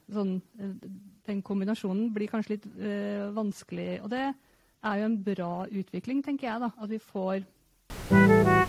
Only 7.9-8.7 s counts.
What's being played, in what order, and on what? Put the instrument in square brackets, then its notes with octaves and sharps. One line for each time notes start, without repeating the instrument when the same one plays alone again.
[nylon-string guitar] A2 E3 G3 [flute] B4
[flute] A4
F#4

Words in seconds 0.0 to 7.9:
Sånn, den kombinasjonen blir kanskje litt eh, vanskelig. Og det er jo en bra utvikling, tenker jeg. da, At vi får